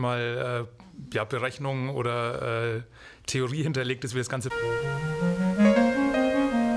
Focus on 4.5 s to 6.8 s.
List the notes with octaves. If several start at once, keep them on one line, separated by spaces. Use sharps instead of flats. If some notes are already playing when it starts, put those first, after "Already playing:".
Already playing: A#4
A#2
C#3
D#3
F3
F#3
G#3
C#5
A#3 C5
C#4
C4 D#5
C#4
A#3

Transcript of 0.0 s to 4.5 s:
mal, äh, ja, Berechnung oder äh, Theorie hinterlegt ist, wie das Ganze